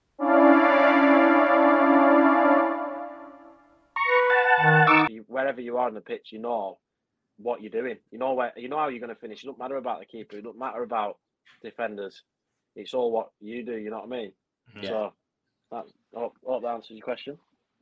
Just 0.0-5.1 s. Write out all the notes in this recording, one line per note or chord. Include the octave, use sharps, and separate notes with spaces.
C#4 D4 E4 D5 F5
A#5 C#6
B4
F#5 A5
D#3
D#4 C#6 D6 E6